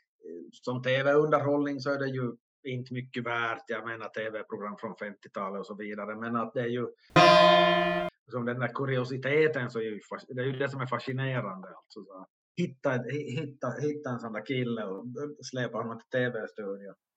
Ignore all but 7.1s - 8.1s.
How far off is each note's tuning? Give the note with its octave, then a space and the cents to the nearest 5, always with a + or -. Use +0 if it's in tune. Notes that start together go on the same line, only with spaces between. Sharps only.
F3 +10 F4 -45 D#5 +0